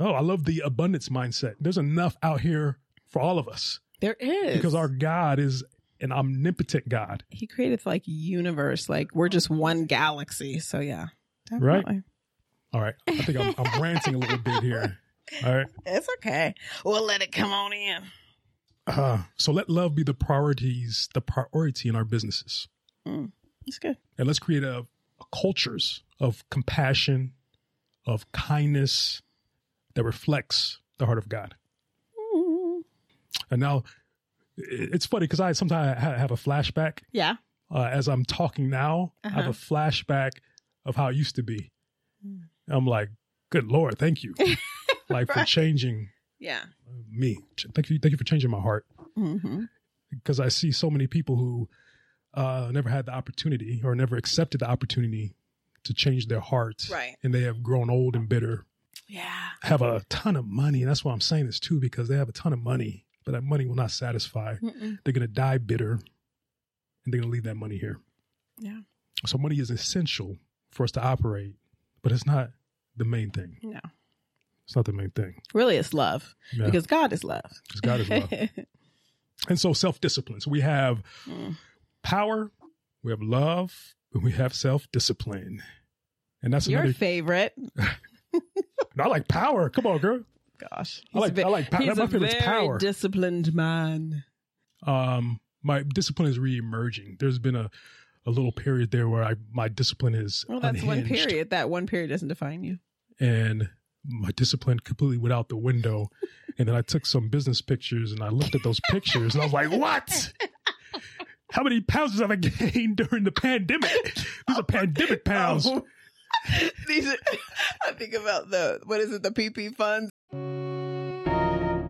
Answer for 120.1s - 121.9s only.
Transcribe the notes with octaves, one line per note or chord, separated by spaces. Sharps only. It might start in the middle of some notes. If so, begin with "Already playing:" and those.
C#3 F#4
D1 C#3 E3 F3 F4 A#4 D#5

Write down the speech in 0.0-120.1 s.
Oh, I love the abundance mindset. There's enough out here for all of us There is. because our God is an omnipotent God. he created like universe. Like we're just one galaxy. So yeah. Definitely. All right. I think I'm, I'm ranting a little bit here. All right. It's okay. We'll let it come on in. Uh, so let love be the priorities, the priority in our businesses. It's good. And let's create a, a cultures of compassion, of kindness that reflects the heart of God. And now it's funny because I sometimes ha- have a flashback Yeah. uh, as I'm talking now. I have a flashback of how it used to be. I'm like, good Lord, thank you. like for changing Yeah. me. Thank you, thank you for changing my heart. Mm-hmm. Because I see so many people who uh, never had the opportunity or never accepted the opportunity to change their hearts, Right. And they have grown old and bitter, Yeah. have a ton of money. And that's why I'm saying this too, because they have a ton of money, but that money will not satisfy. Mm-mm. They're going to die bitter, and they're going to leave that money here. Yeah. So money is essential for us to operate, but it's not the main thing. No. It's not the main thing. Really, it's love Yeah. because God is love. Because God is love. and so self discipline. So we have Mm. power, we have love, and we have self discipline. And that's Your another. favorite. I like power. Come on, girl. Gosh. I like- I like power. He's My a favorite's very power. disciplined man. Um, my discipline is re-emerging. There's been a, a little period there where I my discipline is Well, that's one period. That one period doesn't define you. and my discipline completely went out the window. and then I took some business pictures and I looked at those pictures and I was like, "What? How many pounds have I gained during the pandemic? These are pandemic pounds." Oh. These are, I think about the, what is it, the PP funds?